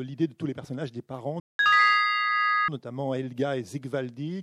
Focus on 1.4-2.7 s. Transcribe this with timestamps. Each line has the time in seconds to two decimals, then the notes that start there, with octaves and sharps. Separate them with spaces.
1.59 G#6
1.66 D#6
1.72 B6
1.79 C7